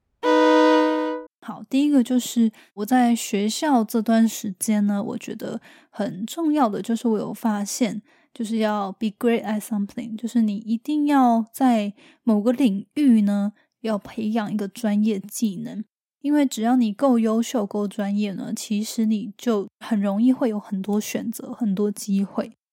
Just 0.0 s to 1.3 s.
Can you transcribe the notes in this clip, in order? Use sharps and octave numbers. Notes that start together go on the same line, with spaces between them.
D#4 B4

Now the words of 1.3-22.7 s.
好，第一个就是我在学校这段时间呢，我觉得很重要的就是我有发现，就是要 be great at something，就是你一定要在某个领域呢，要培养一个专业技能。因为只要你够优秀、够专业呢，其实你就很容易会有很多选择、很多机会。